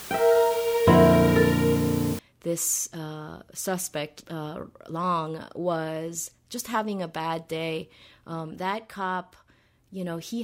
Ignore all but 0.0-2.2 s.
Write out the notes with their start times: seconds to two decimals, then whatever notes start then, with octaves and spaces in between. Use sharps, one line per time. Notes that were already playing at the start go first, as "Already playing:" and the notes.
0.11 A#4 E5 G5
0.87 F2 A#2 D3 F#3 E4 C5
1.36 A4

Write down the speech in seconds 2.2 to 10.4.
this uh, suspect, uh, Long, was just having a bad day, um, that cop, you know, he